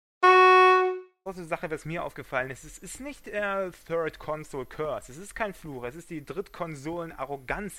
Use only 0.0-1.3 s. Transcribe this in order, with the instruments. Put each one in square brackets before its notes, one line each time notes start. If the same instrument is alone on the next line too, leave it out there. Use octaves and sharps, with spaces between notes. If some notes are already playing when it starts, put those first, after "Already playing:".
[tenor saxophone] F#4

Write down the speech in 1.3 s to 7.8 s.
auch so eine Sache, was mir aufgefallen ist. Es ist nicht der Third Console Curse. Es ist kein Fluch. Es ist die Drittkonsolen-Arroganz,